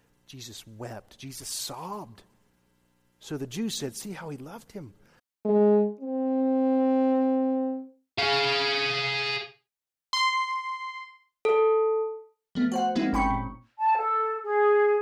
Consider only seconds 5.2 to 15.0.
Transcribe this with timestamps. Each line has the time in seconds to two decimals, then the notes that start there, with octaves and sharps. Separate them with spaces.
5.45 G#3
6.01 C4
8.19 G#4 F5
10.13 C6
11.45 A4
12.55 F3 A3 B3
12.72 F#4 C5 F#5
12.95 F3 G#3 A#3 C4 D#4 E4
13.13 G1 C#4 G5 B5 C#6 C#7
13.30 A#2
13.79 A5
13.96 A4
14.43 G#4